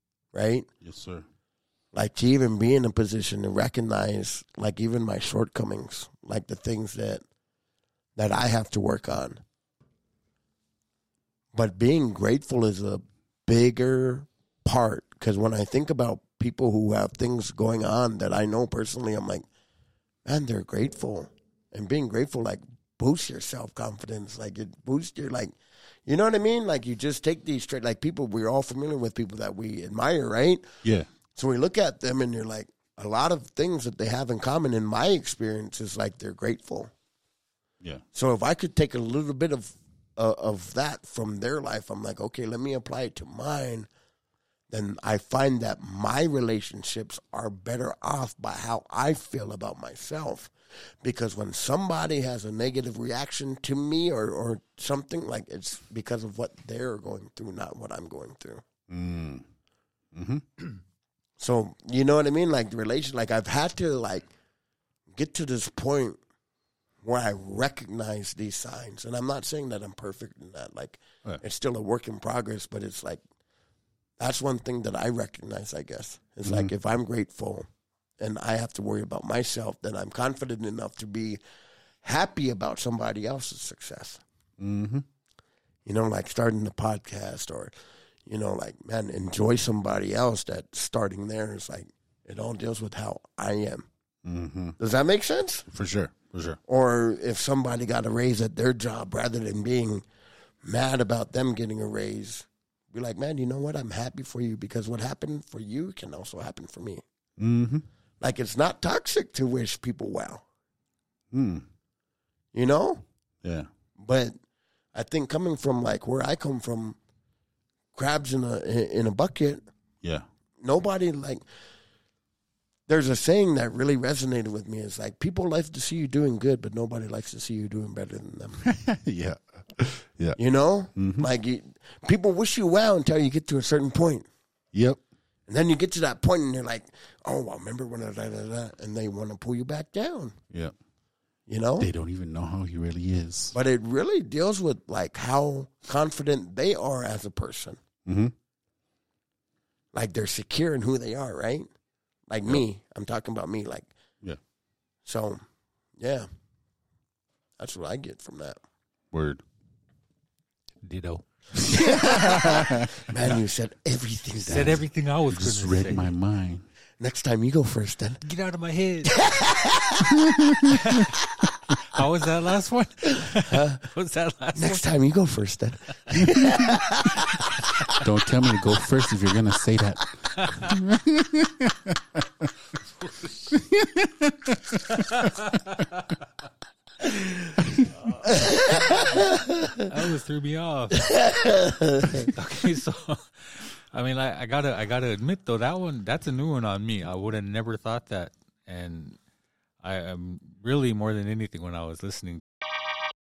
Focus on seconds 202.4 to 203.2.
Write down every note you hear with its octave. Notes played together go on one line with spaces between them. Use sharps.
D#5 G5 A#5 B5 C#6 D6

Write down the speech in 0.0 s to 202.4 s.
right? Yes, sir. like to even be in a position to recognize like even my shortcomings like the things that that i have to work on. But being grateful is a bigger part because when i think about people who have things going on that i know personally i'm like man they're grateful and being grateful like boosts your self-confidence like it boosts your like you know what i mean like you just take these straight like people we're all familiar with people that we admire right Yeah. so we look at them and you're like, a lot of things that they have in common in my experience is like they're grateful. Yeah. So if I could take a little bit of uh, of that from their life, I'm like, okay, let me apply it to mine. Then I find that my relationships are better off by how I feel about myself. Because when somebody has a negative reaction to me or, or something, like it's because of what they're going through, not what I'm going through. Mm. Mm-hmm. So you know what I mean? Like the relation, like I've had to like get to this point where I recognize these signs, and I'm not saying that I'm perfect in that. Like Right. it's still a work in progress, but it's like that's one thing that I recognize. I guess it's like if I'm grateful and I have to worry about myself, then I'm confident enough to be happy about somebody else's success. Mm-hmm. You know, like starting the podcast or, you know, like, man, enjoy somebody else that's starting there. It's like, it all deals with how I am. Mm-hmm. Does that make sense? For sure. For sure. Or if somebody got a raise at their job rather than being mad about them getting a raise, be like, man, you know what? I'm happy for you because what happened for you can also happen for me. Mm-hmm. Like, it's not toxic to wish people well. You know? Yeah. But I think coming from like where I come from, crabs in a in a bucket, Yeah. nobody like there's a saying that really resonated with me is like people like to see you doing good but nobody likes to see you doing better than them yeah. Yeah. you know like you, people wish you well until you get to a certain point Yep. and then you get to that point and you're like oh well remember when I da, da, da, and they want to pull you back down Yep. you know They don't even know how he really is. but it really deals with like how confident they are as a person Mm-hmm. like they're secure in who they are right like me i'm talking about me like Yeah. So, yeah, that's what I get from that. Word. Ditto. Man, you said everything. Said Dad. everything I was Just read say. my mind. Next time you go first, then. Get out of my head. How was that last one? What was that last one? Next time you go first, then. Don't tell me to go first if you're gonna say that. That was threw me off. okay, so I mean, I, I gotta, I gotta admit though that one, that's a new one on me. I would have never thought that, and I am really more than anything when I was listening